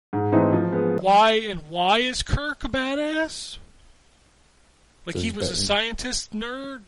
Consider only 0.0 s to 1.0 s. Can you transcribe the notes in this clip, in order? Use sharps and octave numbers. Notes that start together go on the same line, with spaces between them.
G#2
E3 A3 C4 D#4
F3
G#3 B3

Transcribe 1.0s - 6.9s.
why? And why is Kirk a badass? Like he was a scientist nerd